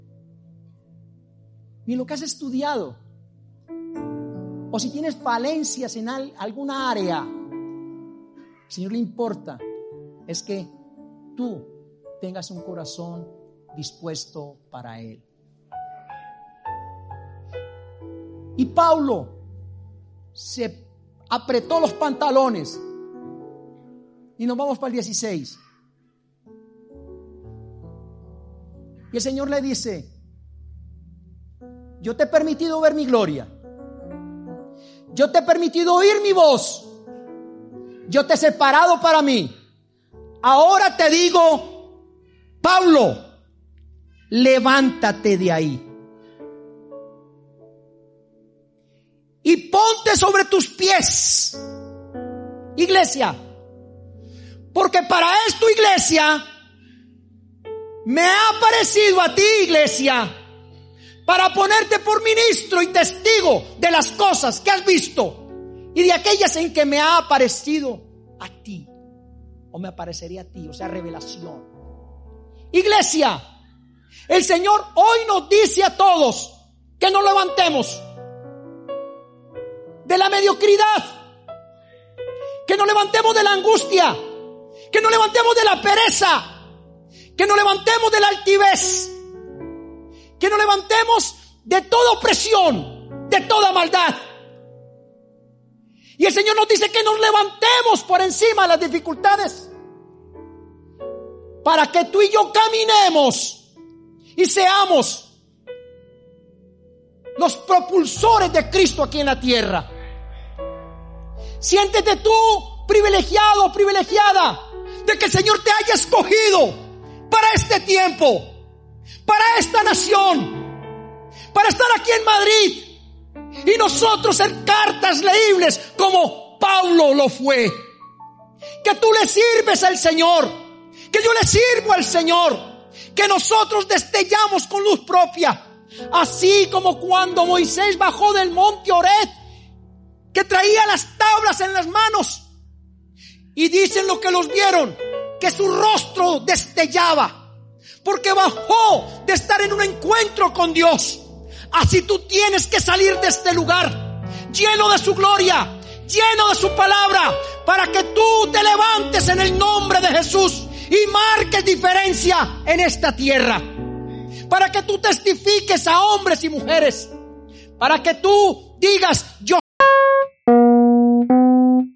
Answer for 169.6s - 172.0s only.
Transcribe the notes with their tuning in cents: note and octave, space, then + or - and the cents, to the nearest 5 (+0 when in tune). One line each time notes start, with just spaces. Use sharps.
C#5 -30
A#3 +45
B3 +45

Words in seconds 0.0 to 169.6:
ni lo que has estudiado, o si tienes falencias en alguna área, Señor le importa es que tú tengas un corazón dispuesto para Él. Y Pablo se apretó los pantalones. Y nos vamos para el 16. Y el Señor le dice, yo te he permitido ver mi gloria. Yo te he permitido oír mi voz. Yo te he separado para mí. Ahora te digo, Pablo, levántate de ahí. Y ponte sobre tus pies. Iglesia. Porque para esto, iglesia, me ha aparecido a ti, iglesia, para ponerte por ministro y testigo de las cosas que has visto y de aquellas en que me ha aparecido a ti, o me aparecería a ti, o sea, revelación. Iglesia, el Señor hoy nos dice a todos que nos levantemos de la mediocridad, que nos levantemos de la angustia, que nos levantemos de la pereza, que nos levantemos de la altivez, que nos levantemos de toda opresión, de toda maldad. Y el Señor nos dice que nos levantemos por encima de las dificultades para que tú y yo caminemos y seamos los propulsores de Cristo aquí en la tierra. Siéntete tú privilegiado, privilegiada, de que el Señor te haya escogido para este tiempo, para esta nación, para estar aquí en Madrid y nosotros en cartas leíbles como Pablo lo fue. Que tú le sirves al Señor, que yo le sirvo al Señor, que nosotros destellamos con luz propia, así como cuando Moisés bajó del monte Ored, que traía las tablas en las manos. Y dicen lo que los vieron, que su rostro destellaba, porque bajó de estar en un encuentro con Dios. Así tú tienes que salir de este lugar lleno de su gloria, lleno de su palabra, para que tú te levantes en el nombre de Jesús y marques diferencia en esta tierra. Para que tú testifiques a hombres y mujeres. Para que tú digas, yo